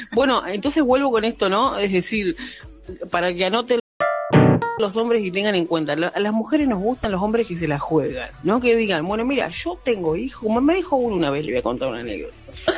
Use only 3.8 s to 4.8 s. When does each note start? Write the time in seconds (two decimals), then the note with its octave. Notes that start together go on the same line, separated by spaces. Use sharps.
4.00 D5 E5 F5
4.33 F#2 B2 D3 D#3 F#3 D4
4.62 A#4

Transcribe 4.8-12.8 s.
los hombres y tengan en cuenta, la- a las mujeres nos gustan los hombres que se la juegan, ¿no? Que digan, bueno, mira, yo tengo hijos, me- me dijo uno una vez, le voy a contar una anécdota.